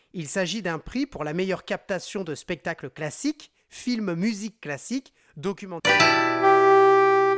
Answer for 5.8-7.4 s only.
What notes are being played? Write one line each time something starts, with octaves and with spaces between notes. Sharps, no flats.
G4 B4 D5
B2 E4 A5
G4